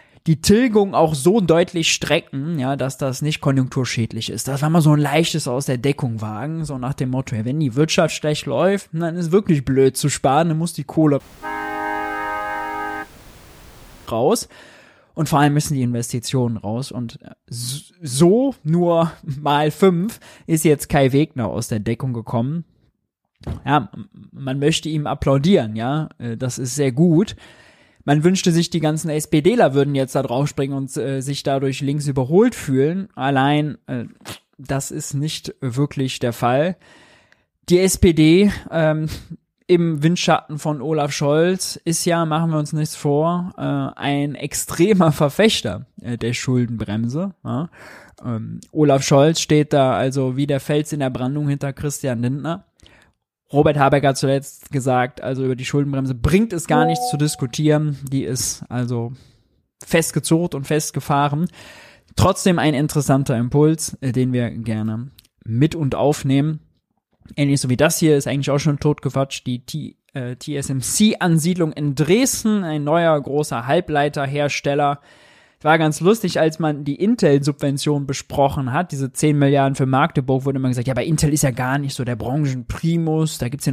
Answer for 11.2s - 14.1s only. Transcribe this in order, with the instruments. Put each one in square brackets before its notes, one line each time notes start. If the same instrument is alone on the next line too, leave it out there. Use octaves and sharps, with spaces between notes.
[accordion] C4 D#4 G#4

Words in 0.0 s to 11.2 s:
die Tilgung auch so deutlich strecken, ja, dass das nicht konjunkturschädlich ist. Das war mal so ein leichtes aus der Deckung wagen, so nach dem Motto, ja, wenn die Wirtschaft schlecht läuft, dann ist wirklich blöd zu sparen, dann muss die Kohle